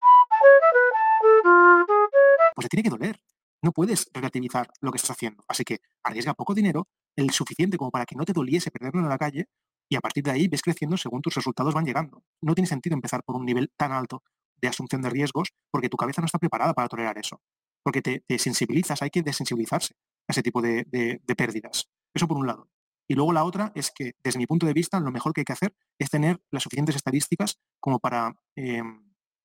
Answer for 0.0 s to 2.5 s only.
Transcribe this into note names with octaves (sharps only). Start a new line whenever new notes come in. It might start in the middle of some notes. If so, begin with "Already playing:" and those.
B5
A5
C#5
E5
B4
A5
A4
F4
G#4
C#5
E5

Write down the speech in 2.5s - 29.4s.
Pues te tiene que doler. No puedes relativizar lo que estás haciendo. Así que arriesga poco dinero, el suficiente como para que no te doliese perderlo en la calle, y a partir de ahí ves creciendo según tus resultados van llegando. No tiene sentido empezar por un nivel tan alto de asunción de riesgos porque tu cabeza no está preparada para tolerar eso. Porque te, sensibilizas, hay que desensibilizarse a ese tipo de, pérdidas. Eso por un lado. Y luego la otra es que, desde mi punto de vista, lo mejor que hay que hacer es tener las suficientes estadísticas como para em,